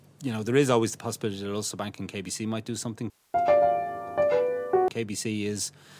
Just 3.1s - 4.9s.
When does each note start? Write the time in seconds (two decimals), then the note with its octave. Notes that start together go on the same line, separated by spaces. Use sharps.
3.34 F5
3.48 D5
3.62 F5
4.18 D5
4.32 B4
4.73 F#4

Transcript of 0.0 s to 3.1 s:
you know, there is always the possibility that Ulster Bank and KBC might do something.